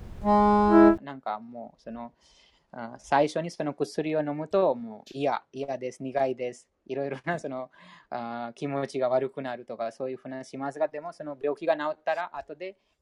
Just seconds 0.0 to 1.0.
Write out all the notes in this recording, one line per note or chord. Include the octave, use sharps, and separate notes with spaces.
G#3
E4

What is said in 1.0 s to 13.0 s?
なんかもう、そのあ最初にその薬を飲むと、もう嫌、嫌です、苦いです。いろいろなそのあ気持ちが悪くなるとか、そういうふうなしますが、でもその病気が治ったら、後で、